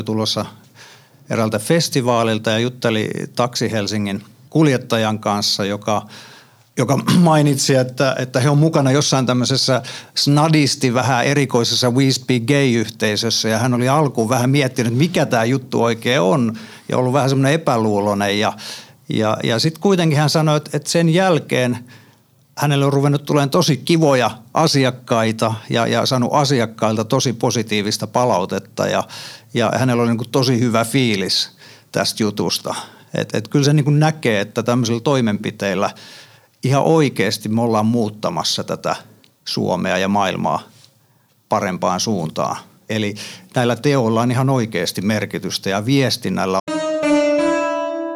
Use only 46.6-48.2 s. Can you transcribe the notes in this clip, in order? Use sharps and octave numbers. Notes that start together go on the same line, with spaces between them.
D#4
D4
E4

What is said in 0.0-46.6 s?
tulossa eräältä festivaalilta ja jutteli Taksi Helsingin kuljettajan kanssa, joka, joka mainitsi, että, että he on mukana jossain tämmöisessä snadisti vähän erikoisessa We Speak Gay-yhteisössä. Ja hän oli alkuun vähän miettinyt, mikä tämä juttu oikein on ja ollut vähän semmoinen epäluuloinen ja, ja, ja sitten kuitenkin hän sanoi, että, että sen jälkeen– hänelle on ruvennut tulemaan tosi kivoja asiakkaita ja, ja saanut asiakkailta tosi positiivista palautetta. Ja, ja hänellä on niin tosi hyvä fiilis tästä jutusta. Et, et kyllä se niin näkee, että tämmöisillä toimenpiteillä ihan oikeasti me ollaan muuttamassa tätä Suomea ja maailmaa parempaan suuntaan. Eli näillä teoilla on ihan oikeasti merkitystä ja viestinnällä